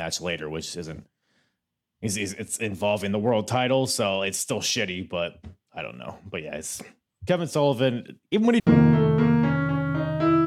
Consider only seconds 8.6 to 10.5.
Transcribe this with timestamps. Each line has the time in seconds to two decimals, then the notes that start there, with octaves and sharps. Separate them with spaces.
8.67 F2 C3 D#3 A#3
8.93 A3
9.18 A#3
9.43 C#4
9.69 C#4
9.95 D#4
10.20 E4